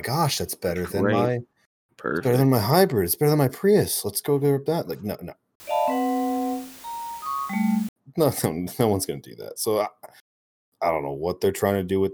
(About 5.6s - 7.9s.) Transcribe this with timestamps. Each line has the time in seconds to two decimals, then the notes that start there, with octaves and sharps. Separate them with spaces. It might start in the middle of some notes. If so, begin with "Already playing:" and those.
5.67 D5 D#5 F5 A5 B5
5.88 C4 B4 F#5
6.84 A#5
7.22 C#6 D#6
7.49 G3 A3